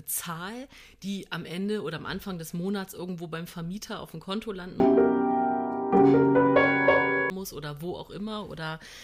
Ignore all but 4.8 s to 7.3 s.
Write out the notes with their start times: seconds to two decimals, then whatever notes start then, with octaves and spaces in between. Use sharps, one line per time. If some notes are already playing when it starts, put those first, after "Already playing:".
Already playing: B2 F#3 C#4 E4 G4
4.97 A#4
5.92 C#3 F#3 A#3 G4
6.14 A#4
6.35 B4
6.56 C#5
6.88 C#5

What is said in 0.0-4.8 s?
eine Zahl, die am Ende oder am Anfang des Monats irgendwo beim Vermieter auf dem Konto landen